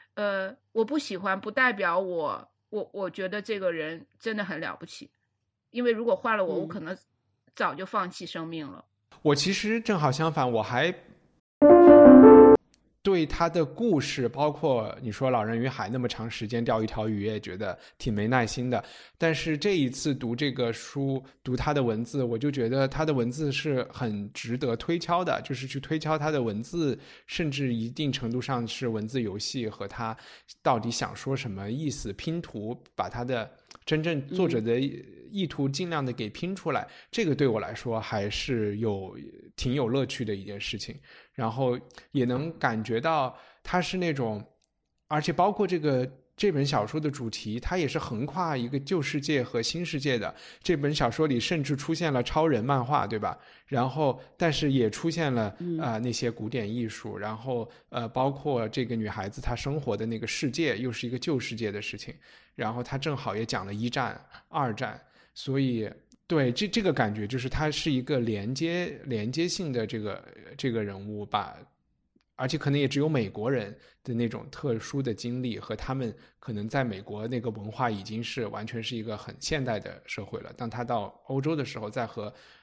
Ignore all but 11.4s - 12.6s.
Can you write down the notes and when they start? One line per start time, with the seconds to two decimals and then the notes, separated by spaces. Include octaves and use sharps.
11.62 D4
11.69 F4
11.87 D4
12.05 C4
12.23 A4